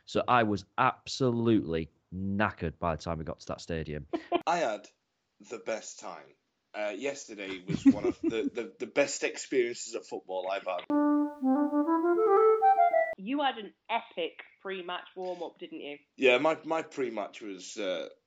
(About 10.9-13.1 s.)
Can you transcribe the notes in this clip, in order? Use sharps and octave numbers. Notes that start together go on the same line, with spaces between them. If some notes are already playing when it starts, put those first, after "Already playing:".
Already playing: D4
C4
D4
D4
E4
F4
A4
G4
A4
G5
F5
E5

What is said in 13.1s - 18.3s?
You had an epic pre-match warm-up, didn't you? Yeah, my my pre-match was uh,